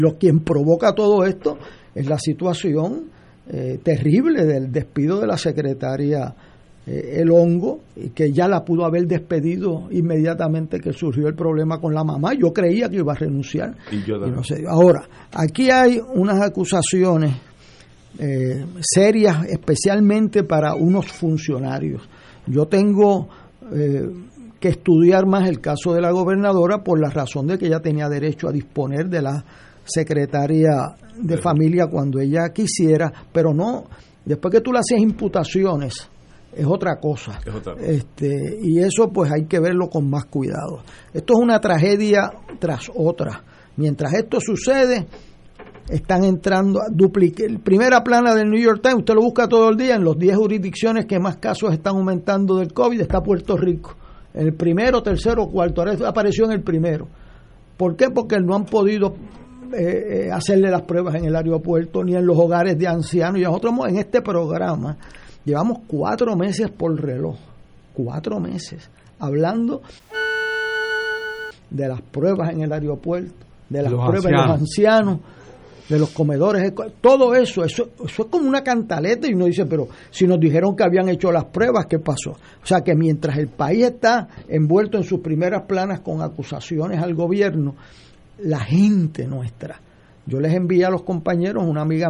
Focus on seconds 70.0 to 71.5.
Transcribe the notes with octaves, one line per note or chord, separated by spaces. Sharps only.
A4 F#6